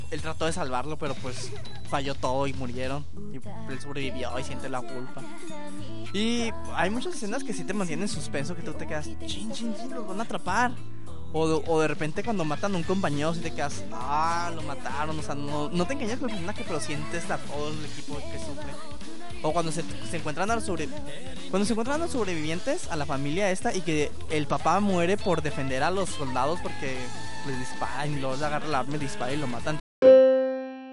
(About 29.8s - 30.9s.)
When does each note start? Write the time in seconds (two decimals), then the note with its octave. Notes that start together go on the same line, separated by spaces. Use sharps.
30.02 C4